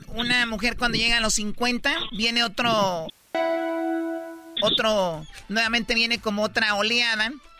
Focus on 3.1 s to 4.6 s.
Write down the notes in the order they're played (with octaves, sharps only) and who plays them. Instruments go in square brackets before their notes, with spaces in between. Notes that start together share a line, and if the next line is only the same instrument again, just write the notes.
[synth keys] E4 F#5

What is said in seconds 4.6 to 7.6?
otro, nuevamente viene como otra oleada